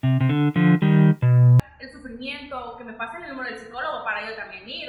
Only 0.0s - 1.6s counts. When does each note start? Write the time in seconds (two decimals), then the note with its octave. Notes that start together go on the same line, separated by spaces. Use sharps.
0.03 C3
0.21 C3
0.29 D3
0.56 D3 F3
0.82 D#3 G3
1.22 B2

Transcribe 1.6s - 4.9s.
el sufrimiento o que me pasen el número del psicólogo para yo también ir.